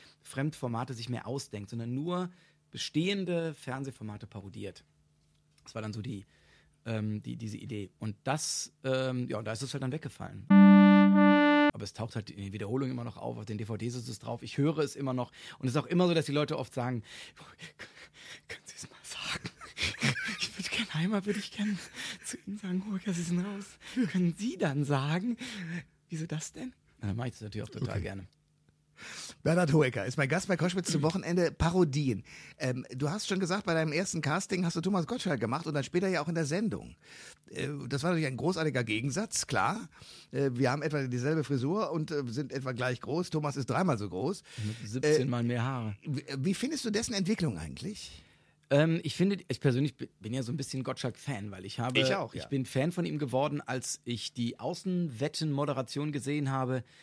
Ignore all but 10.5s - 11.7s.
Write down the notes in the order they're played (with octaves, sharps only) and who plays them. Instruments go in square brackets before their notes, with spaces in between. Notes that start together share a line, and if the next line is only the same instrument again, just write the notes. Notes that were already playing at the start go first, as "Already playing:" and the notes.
Already playing: [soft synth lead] G3 [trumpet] D4
[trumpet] D4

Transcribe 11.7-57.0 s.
Aber es taucht halt in den Wiederholungen immer noch auf, auf den DVDs ist es drauf. Ich höre es immer noch. Und es ist auch immer so, dass die Leute oft sagen, können Sie es mal sagen? Ich würde gerne einmal, würde ich gerne zu Ihnen sagen, Holger, Sie sind raus. Können Sie dann sagen, wieso das denn? Na, dann mache ich das natürlich auch total gerne. Bernhard Hoeker ist mein Gast bei Koschwitz zum Wochenende Parodien. Ähm, du hast schon gesagt, bei deinem ersten Casting hast du Thomas Gottschalk gemacht und dann später ja auch in der Sendung. Äh, das war natürlich ein großartiger Gegensatz, klar. Äh, wir haben etwa dieselbe Frisur und äh, sind etwa gleich groß. Thomas ist dreimal so groß. Mit 17 Mal mehr Haare. Wie, wie findest du dessen Entwicklung eigentlich? Ähm, ich finde, ich persönlich bin ja so ein bisschen Gottschalk-Fan, weil ich habe, Ich auch, ja. ich bin Fan von ihm geworden, als ich die Außenwetten-Moderation gesehen habe,